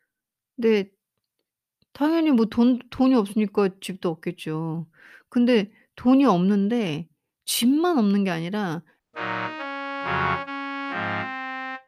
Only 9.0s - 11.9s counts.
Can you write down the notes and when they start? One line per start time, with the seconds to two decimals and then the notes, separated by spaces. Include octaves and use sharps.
9.15 A#2 F#3 D#4
9.59 C#4
10.03 F2 C#3 F#3
10.46 C#4
10.90 G#2 F3 C4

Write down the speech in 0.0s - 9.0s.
근데 당연히 뭐 돈 돈이 없으니까 집도 없겠죠. 근데 돈이 없는데 집만 없는 게 아니라